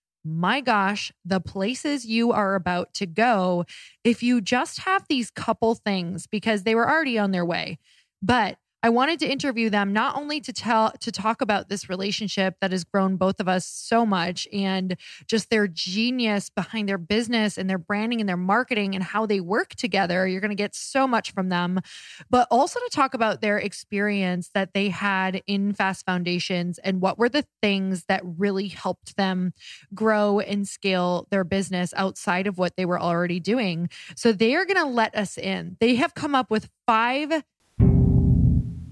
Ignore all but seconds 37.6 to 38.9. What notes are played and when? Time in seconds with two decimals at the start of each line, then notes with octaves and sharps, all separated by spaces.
37.80 E1 A#1 C3 G3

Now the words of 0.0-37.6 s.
my gosh the places you are about to go if you just have these couple things because they were already on their way. But I wanted to interview them not only to tell to talk about this relationship that has grown both of us so much and just their genius behind their business and their branding and their marketing and how they work together. You're going to get so much from them, but also to talk about their experience that they had in Fast Foundations and what were the things that really helped them grow and scale their business outside of what they were already doing. So they are going to let us in. They have come up with five